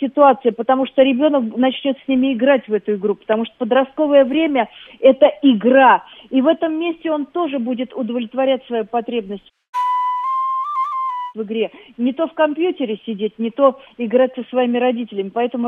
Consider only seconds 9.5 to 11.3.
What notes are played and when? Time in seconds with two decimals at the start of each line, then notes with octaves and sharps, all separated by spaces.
9.74 B5
10.23 C6
10.64 D6
10.75 C6
10.84 D6
10.91 C6
11.09 B5